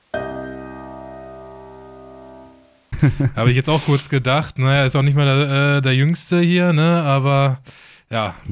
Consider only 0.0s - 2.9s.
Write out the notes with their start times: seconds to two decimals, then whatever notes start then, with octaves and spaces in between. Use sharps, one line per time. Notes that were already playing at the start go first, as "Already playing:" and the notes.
0.14 C2 D#5 G6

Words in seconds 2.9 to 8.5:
habe ich jetzt auch kurz gedacht. Naja, ist auch nicht mehr der, äh, der Jüngste hier, ne? Aber ja,